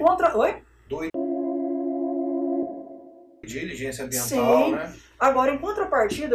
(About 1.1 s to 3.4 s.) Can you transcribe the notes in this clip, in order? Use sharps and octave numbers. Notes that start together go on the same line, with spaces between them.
C#4 E4 F4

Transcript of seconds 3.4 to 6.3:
diligência ambiental, Sim. né? Agora, em contrapartida,